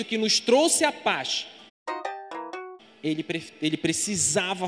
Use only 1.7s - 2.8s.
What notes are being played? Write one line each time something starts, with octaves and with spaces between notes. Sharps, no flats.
D#4 F4 F#4 D#5
G4 D#5 G5 A5
E3 A#3
F#4